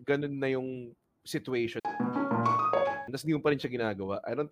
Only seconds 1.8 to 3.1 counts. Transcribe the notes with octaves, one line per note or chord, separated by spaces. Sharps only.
G#5
B2
C#4
A#2
C#6
D#6
C#5
G#5